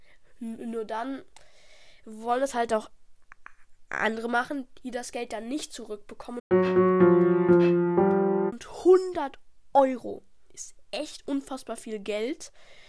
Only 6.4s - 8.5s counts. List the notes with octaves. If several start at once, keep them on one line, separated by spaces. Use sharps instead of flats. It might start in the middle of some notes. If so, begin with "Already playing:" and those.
F#3
F#3
F3
F3
G3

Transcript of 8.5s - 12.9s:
Und 100 Euro echt unfassbar viel Geld.